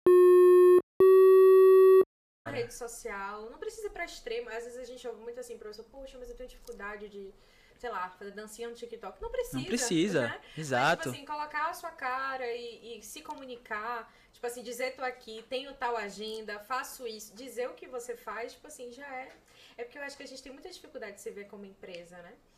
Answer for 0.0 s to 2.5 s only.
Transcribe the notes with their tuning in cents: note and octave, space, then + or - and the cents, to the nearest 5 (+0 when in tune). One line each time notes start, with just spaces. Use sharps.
F#4 -45
F#4 +40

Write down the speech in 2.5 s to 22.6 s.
uma rede social. Não precisa ir pra extremo. Às vezes a gente ouve muito assim, professor, poxa, mas eu tenho dificuldade de, sei lá, fazer dancinha no TikTok. Não precisa. Não precisa. Né? Exato. Mas, tipo assim, colocar a sua cara e, e se comunicar. Tipo assim, dizer tô aqui, tenho tal agenda, faço isso, dizer o que você faz, tipo assim, já é. É porque eu acho que a gente tem muita dificuldade de se ver como empresa, né?